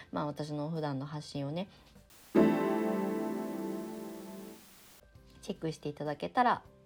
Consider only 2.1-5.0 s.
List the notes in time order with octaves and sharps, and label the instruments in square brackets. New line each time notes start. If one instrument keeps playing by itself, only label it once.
[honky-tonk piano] E3 F3 G3 A3 C4 D4